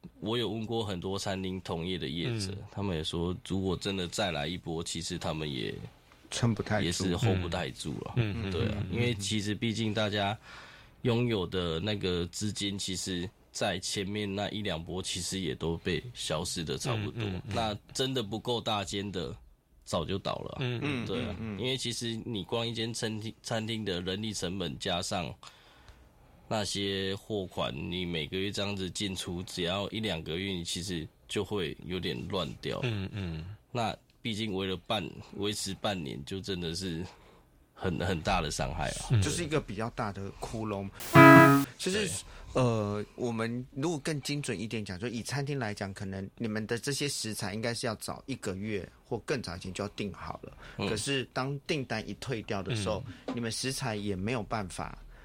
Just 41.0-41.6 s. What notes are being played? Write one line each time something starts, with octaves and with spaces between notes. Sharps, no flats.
C#3 E4
C#3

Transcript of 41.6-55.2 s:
其实，呃，我们如果更精准一点讲，就以餐厅来讲，可能你们的这些食材应该是要早一个月或更早以前就要订好了。可是当订单一退掉的时候，你们食材也没有办法